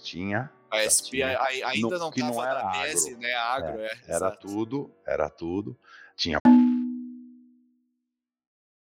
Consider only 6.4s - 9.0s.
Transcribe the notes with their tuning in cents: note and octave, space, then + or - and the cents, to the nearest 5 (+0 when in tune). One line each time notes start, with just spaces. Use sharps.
B3 +0 D#4 +0